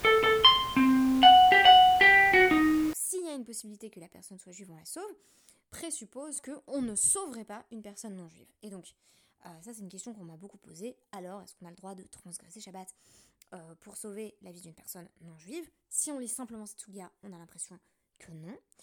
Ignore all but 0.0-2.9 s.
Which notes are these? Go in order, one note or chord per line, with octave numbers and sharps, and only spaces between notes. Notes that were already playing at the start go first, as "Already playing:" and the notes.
A4
A4
C6
C4
F#5
G4
F#5
G4
F#4
D#4